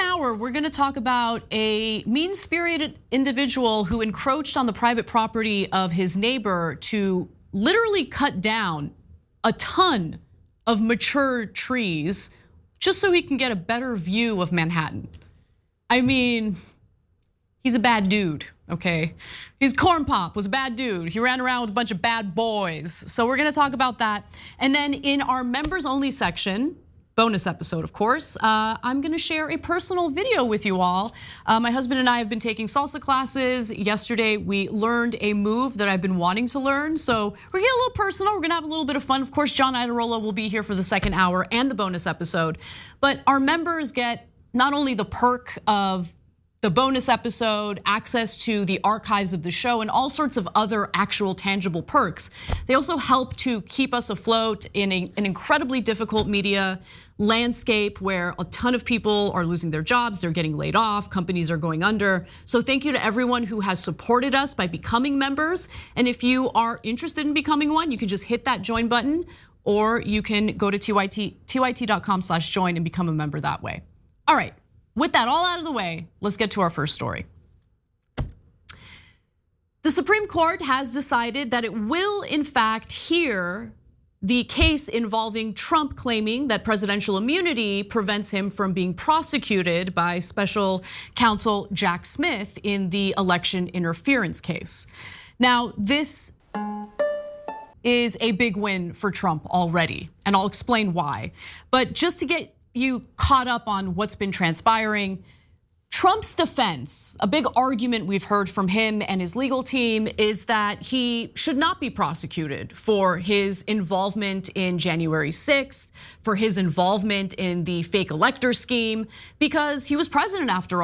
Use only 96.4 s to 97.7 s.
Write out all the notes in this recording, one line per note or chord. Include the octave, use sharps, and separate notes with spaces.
G#3
D5
A5